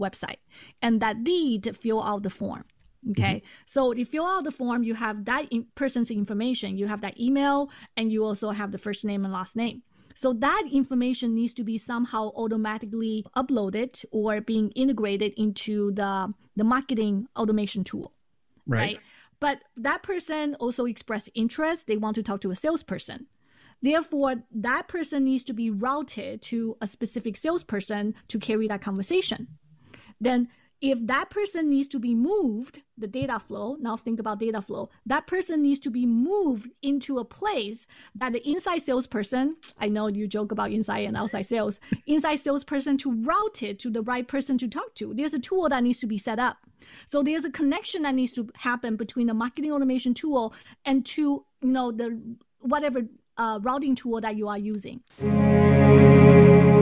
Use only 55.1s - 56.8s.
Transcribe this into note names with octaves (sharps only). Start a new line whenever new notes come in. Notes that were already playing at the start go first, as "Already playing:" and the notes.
F2 C#3 G#3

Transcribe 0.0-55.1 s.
website, and that lead fill out the form Okay. Mm-hmm. So you fill out the form, you have that in- person's information, you have that email, and you also have the first name and last name. So that information needs to be somehow automatically uploaded or being integrated into the, the marketing automation tool. Right. right? But that person also expressed interest. They want to talk to a salesperson. Therefore, that person needs to be routed to a specific salesperson to carry that conversation. Then if that person needs to be moved, the data flow, now think about data flow, that person needs to be moved into a place that the inside salesperson, I know you joke about inside and outside sales, inside salesperson to route it to the right person to talk to. There's a tool that needs to be set up. So there's a connection that needs to happen between the marketing automation tool and to, you know, the whatever uh, routing tool that you are using.